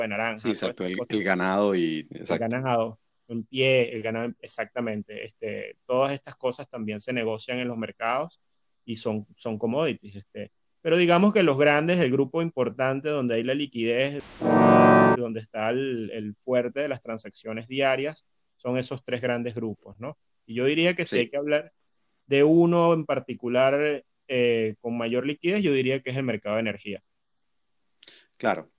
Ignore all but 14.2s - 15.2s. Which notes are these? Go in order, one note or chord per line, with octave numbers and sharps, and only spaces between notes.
A#2 D3 E3 F#3 D#4 G4